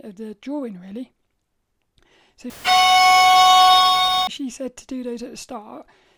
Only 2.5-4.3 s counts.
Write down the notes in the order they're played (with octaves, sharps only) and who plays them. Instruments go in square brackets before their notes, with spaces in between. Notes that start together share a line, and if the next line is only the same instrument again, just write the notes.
[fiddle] F#5 C#6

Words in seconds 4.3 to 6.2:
she said to do those at the start,